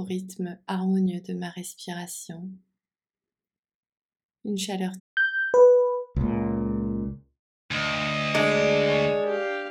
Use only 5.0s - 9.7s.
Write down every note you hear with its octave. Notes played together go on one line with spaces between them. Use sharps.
G6
B4
C#2 A#2
D2 D#5
G#3 D4
C#5 A5
G4 F5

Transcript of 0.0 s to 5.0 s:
rythme harmonieux de ma respiration, une chaleur